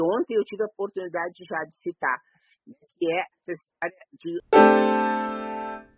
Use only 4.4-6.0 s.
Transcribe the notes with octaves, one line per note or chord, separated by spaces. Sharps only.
A3 C4 D4 G4 A4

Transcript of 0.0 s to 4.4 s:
ontem eu tive a oportunidade já de citar né? que é essa história de,